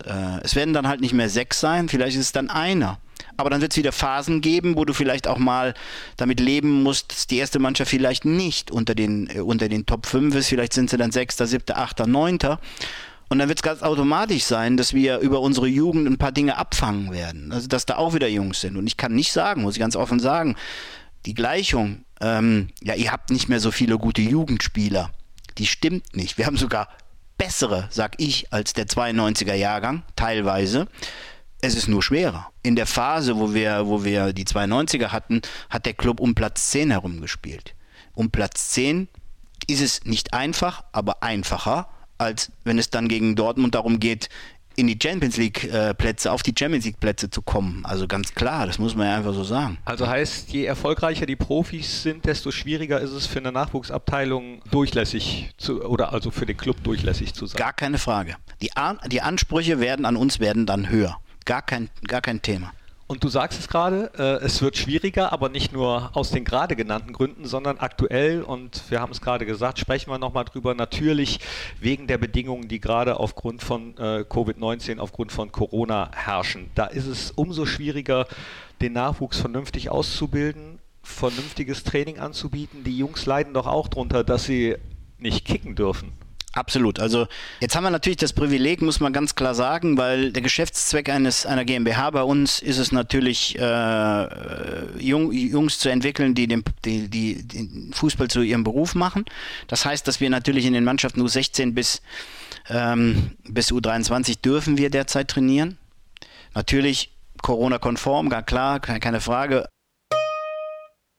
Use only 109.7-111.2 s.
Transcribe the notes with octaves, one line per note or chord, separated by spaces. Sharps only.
D#5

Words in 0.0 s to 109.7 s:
Äh, es werden dann halt nicht mehr sechs sein, vielleicht ist es dann einer. Aber dann wird es wieder Phasen geben, wo du vielleicht auch mal damit leben musst, dass die erste Mannschaft vielleicht nicht unter den, äh, unter den Top 5 ist. Vielleicht sind sie dann Sechster, Siebter, Achter, Neunter. Und dann wird es ganz automatisch sein, dass wir über unsere Jugend ein paar Dinge abfangen werden. Also dass da auch wieder Jungs sind. Und ich kann nicht sagen, muss ich ganz offen sagen, die Gleichung, ähm, ja, ihr habt nicht mehr so viele gute Jugendspieler. Die stimmt nicht. Wir haben sogar bessere, sag ich, als der 92er Jahrgang, teilweise. Es ist nur schwerer. In der Phase, wo wir, wo wir die 92er hatten, hat der Club um Platz 10 herumgespielt. Um Platz 10 ist es nicht einfach, aber einfacher, als wenn es dann gegen Dortmund darum geht, in die Champions League äh, Plätze, auf die Champions League Plätze zu kommen. Also ganz klar, das muss man ja einfach so sagen. Also heißt, je erfolgreicher die Profis sind, desto schwieriger ist es für eine Nachwuchsabteilung durchlässig zu, oder also für den Club durchlässig zu sein. Gar keine Frage. Die, die Ansprüche werden an uns werden dann höher. Gar kein, gar kein Thema. Und du sagst es gerade, äh, es wird schwieriger, aber nicht nur aus den gerade genannten Gründen, sondern aktuell, und wir haben es gerade gesagt, sprechen wir nochmal drüber, natürlich wegen der Bedingungen, die gerade aufgrund von äh, Covid-19, aufgrund von Corona herrschen. Da ist es umso schwieriger, den Nachwuchs vernünftig auszubilden, vernünftiges Training anzubieten. Die Jungs leiden doch auch darunter, dass sie nicht kicken dürfen. Absolut. Also jetzt haben wir natürlich das Privileg, muss man ganz klar sagen, weil der Geschäftszweck eines einer GmbH bei uns ist es natürlich, äh, Jung, Jungs zu entwickeln, die den, die, die den Fußball zu ihrem Beruf machen. Das heißt, dass wir natürlich in den Mannschaften U16 bis, ähm, bis U23 dürfen wir derzeit trainieren. Natürlich Corona-konform, gar klar, keine Frage.